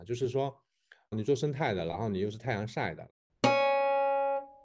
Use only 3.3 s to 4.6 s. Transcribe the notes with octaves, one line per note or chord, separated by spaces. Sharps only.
C#4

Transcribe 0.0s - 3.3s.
就是说，你做生态的，然后你又是太阳晒的；